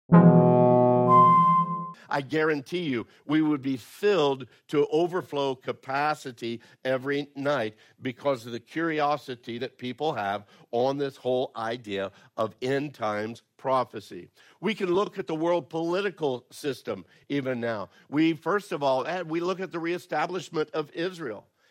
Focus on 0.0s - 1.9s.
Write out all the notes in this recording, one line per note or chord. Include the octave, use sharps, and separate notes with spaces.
B2 E3 F3 G#3
C6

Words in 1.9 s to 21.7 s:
I guarantee you we would be filled to overflow capacity every night because of the curiosity that people have on this whole idea of end times prophecy. We can look at the world political system even now. We, first of all, eh, we look at the reestablishment of Israel.